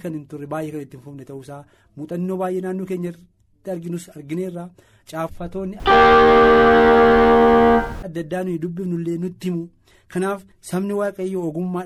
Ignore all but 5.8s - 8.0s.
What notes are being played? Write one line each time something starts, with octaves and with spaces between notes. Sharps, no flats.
A#3 G4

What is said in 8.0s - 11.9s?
adda addaa nuyi dubbifnullee nutti himu kanaaf sabni waaqayyoo ogummaa